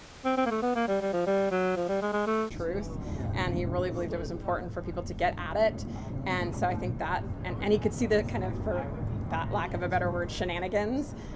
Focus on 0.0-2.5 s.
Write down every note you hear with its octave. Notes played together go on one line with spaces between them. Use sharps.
C4
C4
A#3
A3
B3
A#3
G3
G3
F3
G3
F#3
F3
G3
G#3
G#3
A3